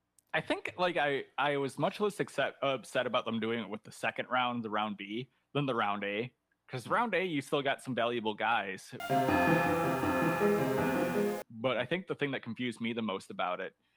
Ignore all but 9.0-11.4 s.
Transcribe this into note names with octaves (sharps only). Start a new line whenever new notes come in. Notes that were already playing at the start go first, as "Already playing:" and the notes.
Already playing: F5
C3
F2
E3
F2
C3
F2
E3
G#3
C3
E2
F3
G#3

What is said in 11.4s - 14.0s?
But I think the thing that confused me the most about it